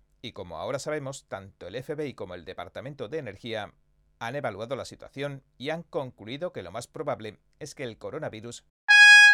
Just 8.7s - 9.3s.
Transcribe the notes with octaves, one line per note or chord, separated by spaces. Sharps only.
G#5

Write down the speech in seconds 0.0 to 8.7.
Y como ahora sabemos, tanto el FBI como el Departamento de Energía han evaluado la situación y han concluido que lo más probable es que el coronavirus